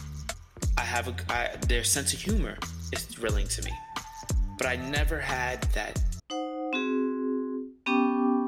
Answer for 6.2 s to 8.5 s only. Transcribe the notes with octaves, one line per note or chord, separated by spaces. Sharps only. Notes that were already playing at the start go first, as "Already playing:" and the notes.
D#4 C5 F#5
C4 F#4 G#4
B3 C#4 G4 G5 D6